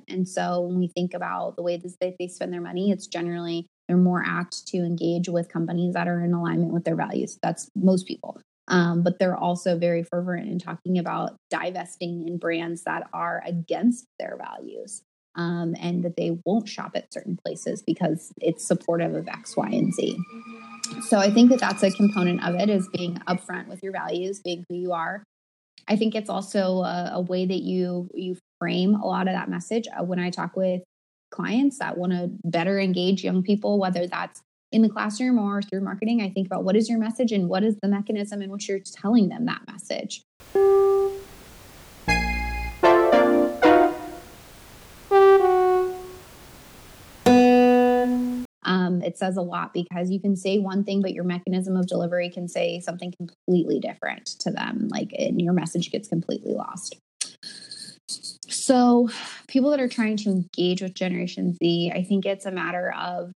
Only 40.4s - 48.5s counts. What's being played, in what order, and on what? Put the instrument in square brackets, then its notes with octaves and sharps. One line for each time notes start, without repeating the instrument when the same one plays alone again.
[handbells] G4
[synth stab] A#1 G#5 C7 D#7
F4 F#4 A4 C5 D5 E5
A#3 C4 D4 F4 D5
D#4 F4 F#4 B4 F5 F#5
[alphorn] G4
F#4
[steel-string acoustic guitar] B3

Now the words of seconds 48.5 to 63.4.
Um, it says a lot because you can say one thing, but your mechanism of delivery can say something completely different to them. Like, and your message gets completely lost. So, people that are trying to engage with Generation Z, I think it's a matter of